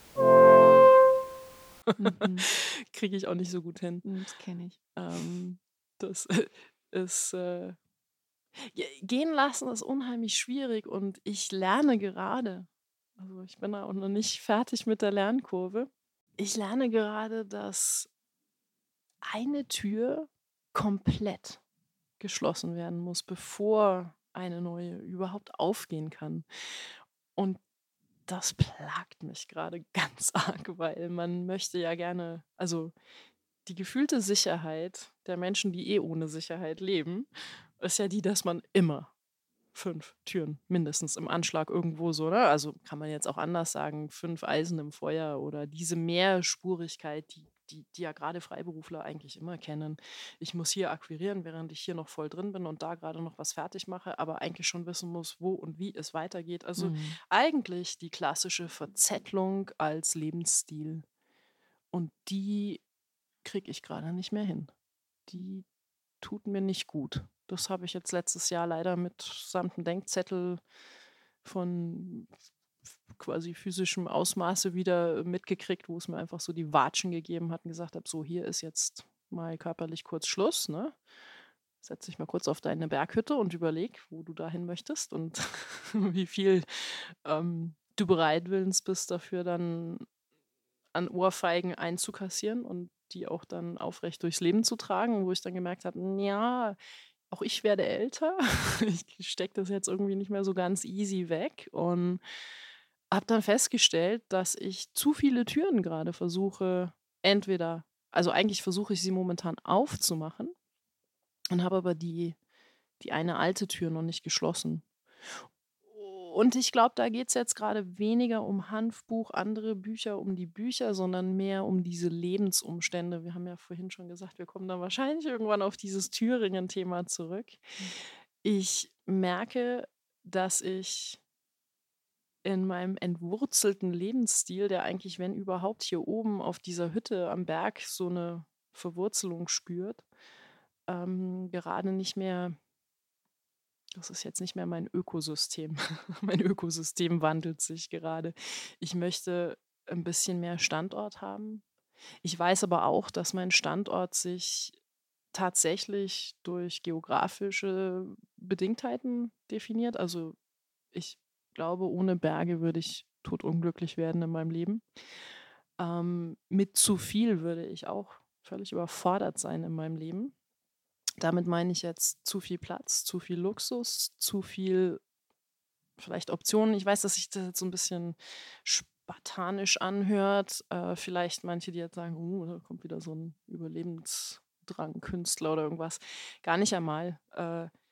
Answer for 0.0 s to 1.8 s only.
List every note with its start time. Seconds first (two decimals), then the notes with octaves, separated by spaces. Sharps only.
0.17 C3 F3 A3 C5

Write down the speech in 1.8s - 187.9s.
Mhm. Kriege ich auch nicht so gut hin. Mhm, das kenne ich. Ähm, das ist, äh, Gehen lassen ist unheimlich schwierig und ich lerne gerade. Also ich bin da auch noch nicht fertig mit der Lernkurve. Ich lerne gerade, dass eine Tür komplett geschlossen werden muss, bevor eine neue überhaupt aufgehen kann. Und das plagt mich gerade ganz arg, weil man möchte ja gerne, also die gefühlte Sicherheit der Menschen, die eh ohne Sicherheit leben, ist ja die, dass man immer fünf Türen mindestens im Anschlag irgendwo so, ne? Also kann man jetzt auch anders sagen, fünf Eisen im Feuer oder diese Mehrspurigkeit, die, die, die ja gerade Freiberufler eigentlich immer kennen. Ich muss hier akquirieren, während ich hier noch voll drin bin und da gerade noch was fertig mache, aber eigentlich schon wissen muss, wo und wie es weitergeht. Also mhm. eigentlich die klassische Verzettlung als Lebensstil. Und die kriege ich gerade nicht mehr hin. Die tut mir nicht gut. Das habe ich jetzt letztes Jahr leider mit samt Denkzettel von quasi physischem Ausmaße wieder mitgekriegt, wo es mir einfach so die Watschen gegeben hat und gesagt habe, so hier ist jetzt mal körperlich kurz Schluss, ne? Setz dich mal kurz auf deine Berghütte und überleg, wo du dahin möchtest und wie viel ähm, du bereitwillens bist, dafür dann an Ohrfeigen einzukassieren und die auch dann aufrecht durchs Leben zu tragen, wo ich dann gemerkt habe, ja, auch ich werde älter. Ich stecke das jetzt irgendwie nicht mehr so ganz easy weg und habe dann festgestellt, dass ich zu viele Türen gerade versuche, entweder, also eigentlich versuche ich sie momentan aufzumachen und habe aber die, die eine alte Tür noch nicht geschlossen. Und ich glaube, da geht es jetzt gerade weniger um Hanfbuch, andere Bücher, um die Bücher, sondern mehr um diese Lebensumstände. Wir haben ja vorhin schon gesagt, wir kommen da wahrscheinlich irgendwann auf dieses Thüringen-Thema zurück. Ich merke, dass ich in meinem entwurzelten Lebensstil, der eigentlich, wenn überhaupt, hier oben auf dieser Hütte am Berg so eine Verwurzelung spürt, ähm, gerade nicht mehr das ist jetzt nicht mehr mein Ökosystem. mein Ökosystem wandelt sich gerade. Ich möchte ein bisschen mehr Standort haben. Ich weiß aber auch, dass mein Standort sich tatsächlich durch geografische Bedingtheiten definiert. Also ich glaube, ohne Berge würde ich totunglücklich werden in meinem Leben. Ähm, mit zu viel würde ich auch völlig überfordert sein in meinem Leben. Damit meine ich jetzt zu viel Platz, zu viel Luxus, zu viel vielleicht Optionen. Ich weiß, dass sich das jetzt so ein bisschen spartanisch anhört. Äh, vielleicht manche, die jetzt sagen, uh, da kommt wieder so ein Überlebensdrang-Künstler oder irgendwas. Gar nicht einmal. Äh,